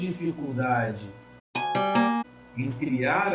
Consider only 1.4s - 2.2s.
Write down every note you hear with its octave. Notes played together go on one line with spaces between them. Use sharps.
D2 G#5
G3
A#3